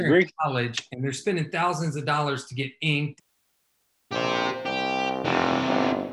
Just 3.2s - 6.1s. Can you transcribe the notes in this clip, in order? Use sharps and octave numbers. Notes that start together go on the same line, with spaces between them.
A#1 G4 C5
C2 G4
F1 C3 E3
G1